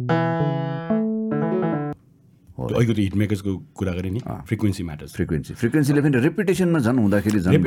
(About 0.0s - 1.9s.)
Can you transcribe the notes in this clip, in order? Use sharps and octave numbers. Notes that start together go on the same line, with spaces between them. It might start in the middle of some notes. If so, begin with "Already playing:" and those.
Already playing: B2
E3
D3
C#3
A3
D3
E3
F#3
E3
D3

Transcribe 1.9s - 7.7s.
त्यो हिट मेकर्सको कुरा गरेँ नि फ्रिक्वेन्सी म्याटर्स फ्रिक्वेन्सी। फ्रिक्वेन्सीले पनि रेपुटेसनमा झन् हुँदाखेरि झन्।